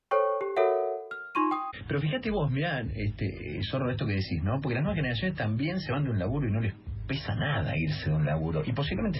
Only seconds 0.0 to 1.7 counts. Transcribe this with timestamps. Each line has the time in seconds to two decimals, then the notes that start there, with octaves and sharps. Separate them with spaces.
0.11 A4 C5 C#5 G5 C#6
0.41 G4
0.57 F#4 A4 A#4 C#5 E5 F#5
1.11 F6
1.35 D#4 F4 C6 C#6 D#7
1.51 G5 D#6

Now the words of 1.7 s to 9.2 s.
Pero fíjate vos, mirá, este, zorro, esto que decís, ¿no? Porque las nuevas generaciones también se van de un laburo y no les pesa nada irse de un laburo. Y posiblemente